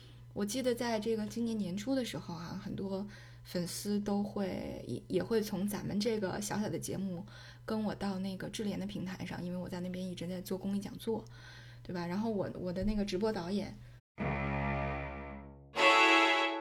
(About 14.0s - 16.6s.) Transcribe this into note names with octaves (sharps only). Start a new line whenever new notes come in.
C#2
E4 F#4 G#4 A4 C#5 E5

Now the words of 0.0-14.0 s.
我记得在这个今年年初的时候啊，很多粉丝都会也也会从咱们这个小小的节目跟我到那个智联的平台上，因为我在那边一直在做公益讲座，对吧？然后我我的那个直播导演，